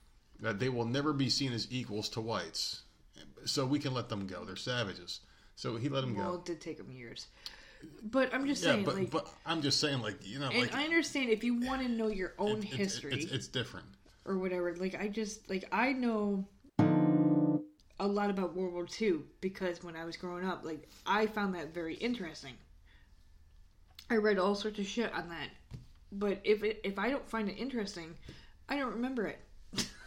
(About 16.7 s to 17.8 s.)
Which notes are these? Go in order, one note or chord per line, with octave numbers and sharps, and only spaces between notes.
D3 F3 B3 D4 D#4